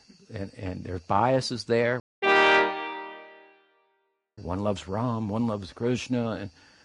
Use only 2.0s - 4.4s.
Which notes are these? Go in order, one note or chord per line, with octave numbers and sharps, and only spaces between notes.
A#2 G3 A#3 D#4 G4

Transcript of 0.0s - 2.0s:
and and there's biases there.